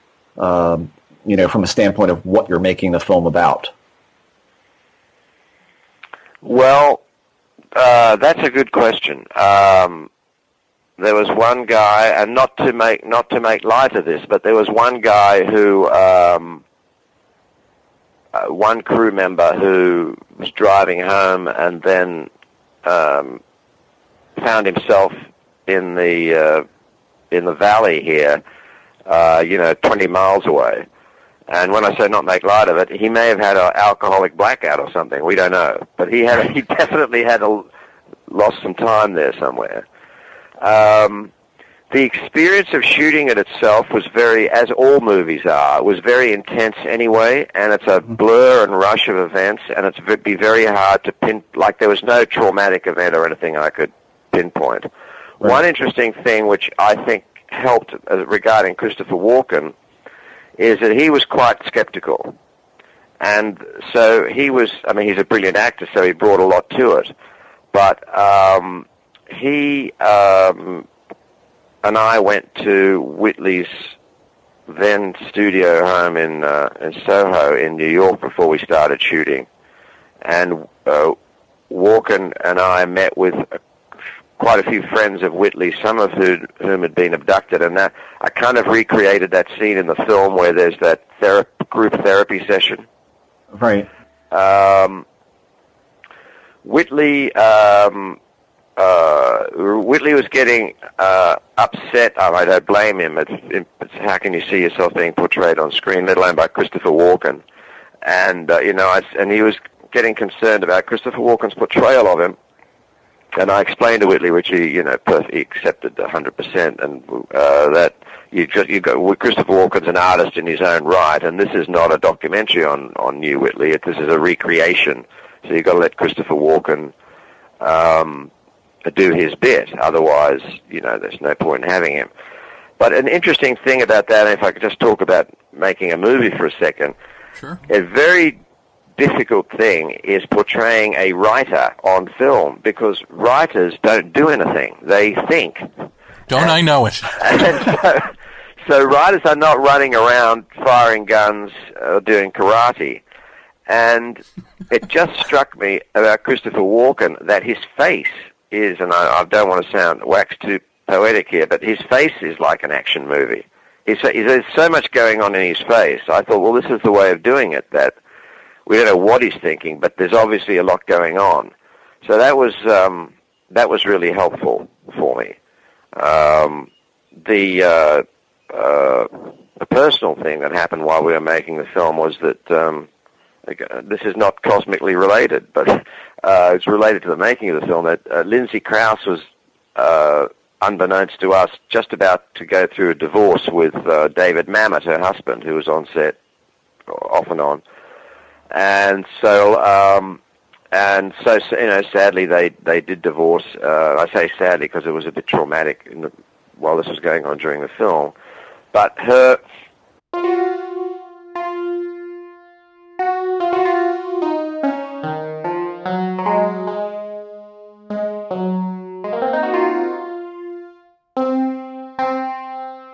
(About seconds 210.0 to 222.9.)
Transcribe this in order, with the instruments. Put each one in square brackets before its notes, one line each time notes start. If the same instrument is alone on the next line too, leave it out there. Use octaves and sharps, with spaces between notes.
[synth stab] F4
F#4
F4
F4
F#4
F4
F#4
F4
D#4
C#4
D#3
F3
F#3
F#3
G#3
G#3
G#3
F#3
G#3
A#3
C4
D#4
F#4
F4
C4
C4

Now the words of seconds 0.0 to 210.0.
Um, you know, from a standpoint of what you're making the film about. Well, uh, that's a good question. Um, there was one guy, and not to make not to make light of this, but there was one guy who, um, uh, one crew member who was driving home and then um, found himself in the uh, in the valley here, uh, you know, 20 miles away. And when I say not make light of it, he may have had an alcoholic blackout or something. We don't know, but he had he definitely had a, lost some time there somewhere. Um, the experience of shooting it itself was very, as all movies are, was very intense anyway, and it's a blur and rush of events, and it's would be very hard to pin. Like there was no traumatic event or anything I could pinpoint. One interesting thing which I think helped uh, regarding Christopher Walken is that he was quite skeptical. And so he was, I mean, he's a brilliant actor, so he brought a lot to it. But um, he um, and I went to Whitley's then studio home in, uh, in Soho in New York before we started shooting. And uh, Walken and I met with quite a few friends of Whitley, some of who, whom had been abducted, and that I kind of recreated that scene in the film where there's that thera- group therapy session. Right. Um, Whitley, um, uh, Whitley was getting uh, upset. I don't blame him. It's, it's how can you see yourself being portrayed on screen, let alone by Christopher Walken? And uh, you know, I, and he was getting concerned about Christopher Walken's portrayal of him. And I explained to Whitley, which he, you know, perfectly accepted 100%, and uh, that you just you got Christopher Walken's an artist in his own right, and this is not a documentary on on New Whitley. It, this is a recreation. So you've got to let Christopher Walken um, do his bit. Otherwise, you know, there's no point in having him. But an interesting thing about that, if I could just talk about making a movie for a second, sure. a very difficult thing is portraying a writer on film because writers don't do anything; they think. Don't I know it? And so, so writers are not running around firing guns or doing karate. And it just struck me about Christopher Walken that his face is, and I, I don't want to sound wax too poetic here, but his face is like an action movie. He's, there's so much going on in his face. I thought, well, this is the way of doing it. That we don't know what he's thinking, but there's obviously a lot going on. So that was um, that was really helpful for me. Um, the uh, uh, the personal thing that happened while we were making the film was that um, this is not cosmically related, but uh, it's related to the making of the film. That uh, Lindsay Crouse was, uh, unbeknownst to us, just about to go through a divorce with uh, David Mamet, her husband, who was on set off and on. And so um, and so you know, sadly they they did divorce. Uh, I say sadly because it was a bit traumatic the, while this was going on during the film. But her,